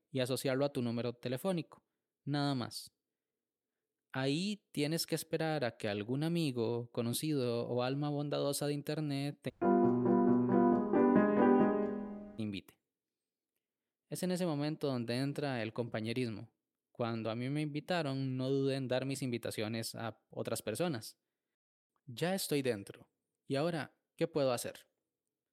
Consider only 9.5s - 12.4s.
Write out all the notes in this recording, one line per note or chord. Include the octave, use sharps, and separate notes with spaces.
G3 B3 F4
B2
G3 B3 F4
B2
G3 B3 F4
G#3
B3 D4 G4
G#3
B3 D4 G4
G#3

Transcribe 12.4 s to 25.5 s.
invite. Es en ese momento donde entra el compañerismo. Cuando a mí me invitaron, no dudé en dar mis invitaciones a otras personas. Ya estoy dentro. ¿Y ahora qué puedo hacer?